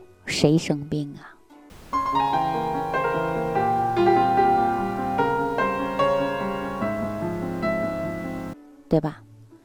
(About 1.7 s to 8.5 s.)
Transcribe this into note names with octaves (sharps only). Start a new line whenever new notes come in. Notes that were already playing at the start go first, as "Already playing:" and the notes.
C#4 C6
C6
C#3 A#5
G#5
E3 G5
A#3
C#4
C#3 C5
A#4
E3
A#3
A#2 G4
A#2
G3 F4
G4
C4 F4
A#2 G4
A#2
G3
C4
C#3 A#4
C#3
G3 C5
C#4
C#3 C#5
C#3
G3
C#4
G#2 E5
G#2
F3
C4
G#2 E5
G#2
F3
C4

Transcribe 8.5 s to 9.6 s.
对吧？